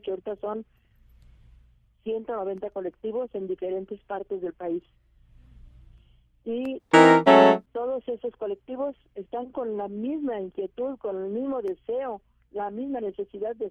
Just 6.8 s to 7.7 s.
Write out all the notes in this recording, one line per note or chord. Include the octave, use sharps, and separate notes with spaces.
E3 C4 D#4 A#4
F#3 G#3 A3 C#4 A4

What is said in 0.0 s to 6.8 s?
que ahorita son 190 colectivos en diferentes partes del país y